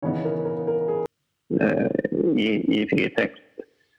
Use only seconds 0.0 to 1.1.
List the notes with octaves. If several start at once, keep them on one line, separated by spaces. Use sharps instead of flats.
C#3 E3 B3 D#4 C#5
A#4
A#4
A#4
G#4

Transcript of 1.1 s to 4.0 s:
eh, i, i fritekst.